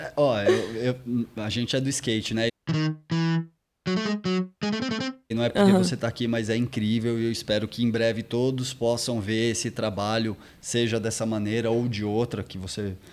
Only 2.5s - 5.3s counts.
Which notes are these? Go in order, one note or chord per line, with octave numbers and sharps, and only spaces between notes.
E3
D#3
E3
F#3
A3
G#3
F#3
G#3
A3
C4
A3
C4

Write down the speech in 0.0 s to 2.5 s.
Ó, eu, eu, a gente é do skate, né?